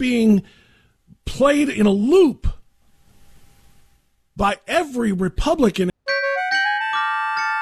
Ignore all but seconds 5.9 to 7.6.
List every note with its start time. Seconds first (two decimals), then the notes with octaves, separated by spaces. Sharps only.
6.08 C#5 G6 B6 D7
6.22 C#5
6.36 F#5
6.51 G5 G6 A#6 C#7 F#7
6.65 G#5
6.80 A5
6.93 D6 F6 A#6
7.36 F6 A6 C#7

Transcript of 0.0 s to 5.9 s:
being played in a loop by every Republican